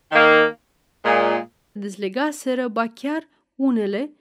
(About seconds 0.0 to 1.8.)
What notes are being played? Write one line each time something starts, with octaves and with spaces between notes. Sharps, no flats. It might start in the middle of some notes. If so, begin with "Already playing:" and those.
D#3 A#3
A#2 G#3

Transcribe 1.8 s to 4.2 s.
dezlegaseră, ba chiar unele